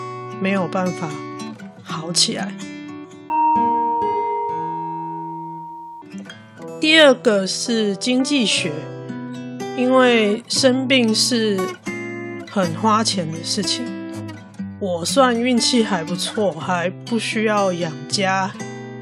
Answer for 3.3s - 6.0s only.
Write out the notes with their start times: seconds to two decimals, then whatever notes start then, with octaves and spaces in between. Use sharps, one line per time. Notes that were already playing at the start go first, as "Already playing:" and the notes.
Already playing: D#4 A#5
3.55 A#3
4.02 G#4
4.49 E3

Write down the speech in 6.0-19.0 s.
第二个是经济学，因为生病是很花钱的事情。我算运气还不错，还不需要养家，